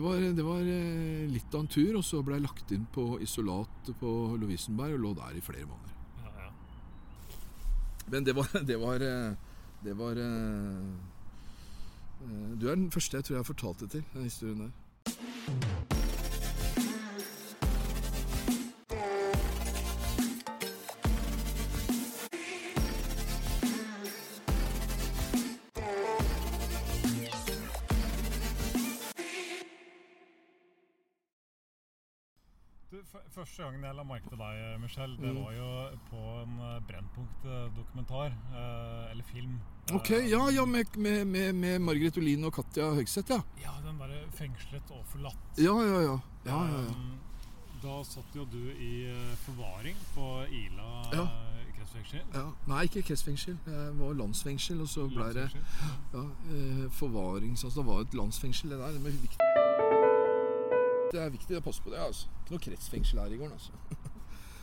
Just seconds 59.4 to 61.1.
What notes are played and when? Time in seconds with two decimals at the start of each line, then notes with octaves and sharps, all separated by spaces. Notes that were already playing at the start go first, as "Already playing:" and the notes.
Already playing: E5
59.56 D5
59.79 A4
59.91 A4
60.02 B4
60.24 B4
60.71 B4